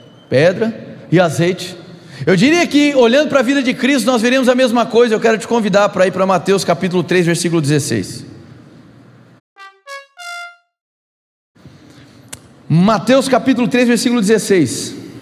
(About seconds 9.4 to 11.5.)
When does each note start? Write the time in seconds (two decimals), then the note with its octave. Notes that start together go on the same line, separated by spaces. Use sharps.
9.58 G4
9.87 C#5
10.18 F5